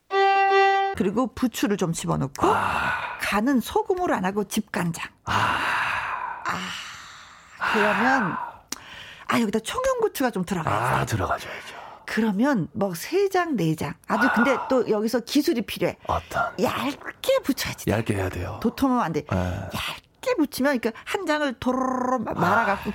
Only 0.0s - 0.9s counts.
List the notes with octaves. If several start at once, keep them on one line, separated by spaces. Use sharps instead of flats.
G4
G4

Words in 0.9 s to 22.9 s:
그리고 부추를 좀 집어넣고 아. 간은 소금으로 안 하고 집간장. 아. 아. 그러면 아 여기다 청양고추가 좀 들어가야죠. 아, 들어가줘야죠. 그러면 뭐 세 장, 네 장. 아주 아. 근데 또 여기서 기술이 필요해. 어떤? 얇게 붙여야지. 얇게 해야 돼요. 도톰하면 안 돼. 네. 얇게 붙이면 그러니까 한 장을 도로로 말아갖고 아.